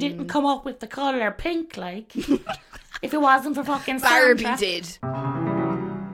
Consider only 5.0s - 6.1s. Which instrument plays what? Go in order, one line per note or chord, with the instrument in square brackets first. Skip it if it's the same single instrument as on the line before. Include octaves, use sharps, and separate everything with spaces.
[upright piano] C3
C#3
C#3
E3
G3
F#3